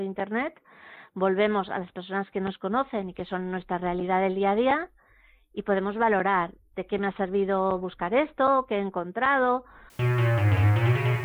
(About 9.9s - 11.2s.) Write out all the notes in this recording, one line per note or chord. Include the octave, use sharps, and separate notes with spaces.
B2
A#2
G#2
F#2
G#2
A#2
B2
C#3
B2